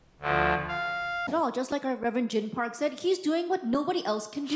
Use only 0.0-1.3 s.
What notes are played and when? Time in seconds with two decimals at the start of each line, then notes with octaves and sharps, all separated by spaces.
0.21 D2 D3 F3
0.68 F5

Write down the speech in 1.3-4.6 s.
at all. Just like our Reverend Jin Park said, he's doing what nobody else can do.